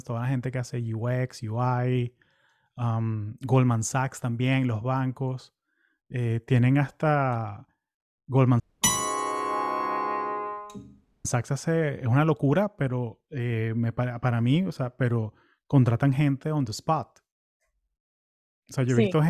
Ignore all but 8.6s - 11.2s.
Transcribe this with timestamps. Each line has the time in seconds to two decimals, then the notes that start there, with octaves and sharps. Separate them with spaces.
8.84 C#2 G#2 B2 G#3 B5 C#6